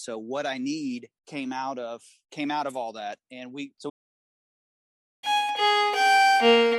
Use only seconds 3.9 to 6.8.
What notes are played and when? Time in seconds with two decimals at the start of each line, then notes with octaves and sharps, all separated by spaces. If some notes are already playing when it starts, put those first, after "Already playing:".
5.25 G#5
5.57 G#4
5.95 G5
6.42 A#3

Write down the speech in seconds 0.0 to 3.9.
So what I need came out of came out of all that and we so